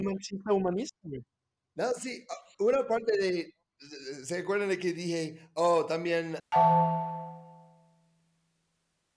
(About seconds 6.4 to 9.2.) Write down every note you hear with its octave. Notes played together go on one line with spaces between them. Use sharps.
E3 E5 F#5 A5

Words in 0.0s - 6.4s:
marxista humanista, güey. No, sí, ah, una parte de. ¿Se acuerdan de que dije, oh, también